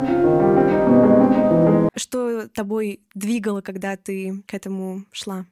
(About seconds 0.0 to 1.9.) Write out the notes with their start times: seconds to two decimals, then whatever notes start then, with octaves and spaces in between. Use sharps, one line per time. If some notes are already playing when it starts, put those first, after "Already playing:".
Already playing: C#3 C4
0.08 F4
0.24 D#3
0.40 G3
0.56 C4
0.71 D#4
0.87 B2
1.03 G#3
1.20 C4
1.35 D#4
1.51 E3
1.67 G#3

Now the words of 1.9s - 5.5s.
Что тобой двигало, когда ты к этому шла?